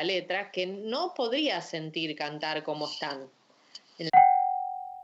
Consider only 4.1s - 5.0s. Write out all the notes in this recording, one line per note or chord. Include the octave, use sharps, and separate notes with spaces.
F#5 G5